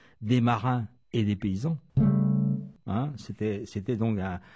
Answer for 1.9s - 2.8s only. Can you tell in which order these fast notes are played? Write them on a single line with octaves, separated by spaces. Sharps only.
C#3 A3 G3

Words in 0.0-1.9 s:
des marins et des paysans.